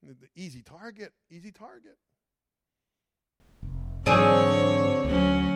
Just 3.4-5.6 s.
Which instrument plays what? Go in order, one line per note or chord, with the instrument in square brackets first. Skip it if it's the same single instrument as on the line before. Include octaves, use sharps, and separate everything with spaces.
[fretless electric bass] F1
[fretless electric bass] G#2 E3 F#3 [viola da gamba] D3 C#5 [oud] C4 D4 G#4
[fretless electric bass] D2 [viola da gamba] F#3 C#4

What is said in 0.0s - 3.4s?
easy target. Easy target.